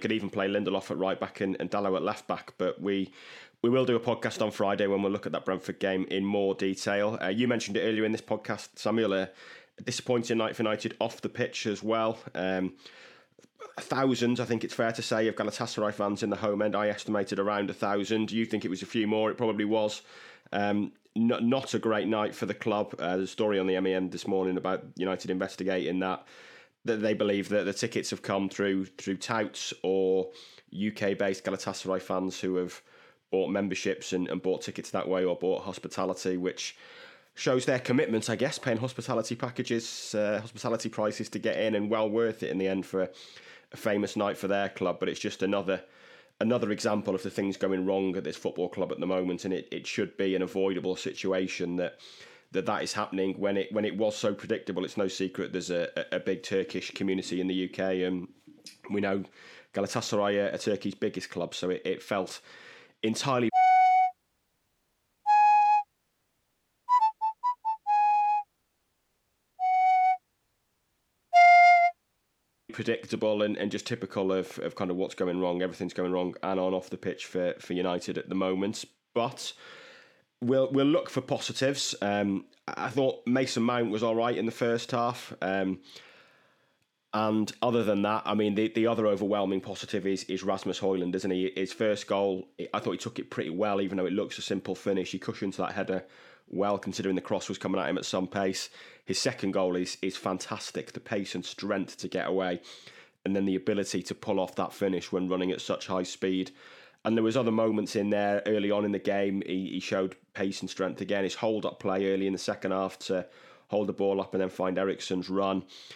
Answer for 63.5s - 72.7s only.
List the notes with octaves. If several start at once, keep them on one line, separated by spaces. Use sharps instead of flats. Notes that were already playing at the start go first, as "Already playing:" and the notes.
F#5
G#5
B5
A5
A5
B5
A5
G#5
F#5
F5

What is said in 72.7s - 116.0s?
predictable and, and just typical of, of kind of what's going wrong. Everything's going wrong and on off the pitch for, for United at the moment. But we'll we'll look for positives. Um, I thought Mason Mount was all right in the first half. Um, and other than that, I mean, the, the other overwhelming positive is is Rasmus Højlund, isn't he? His first goal, I thought he took it pretty well, even though it looks a simple finish. He cushioned that header well, considering the cross was coming at him at some pace. His second goal is is fantastic. The pace and strength to get away, and then the ability to pull off that finish when running at such high speed. And there was other moments in there early on in the game. He, he showed pace and strength again. His hold up play early in the second half to hold the ball up and then find Eriksen's run.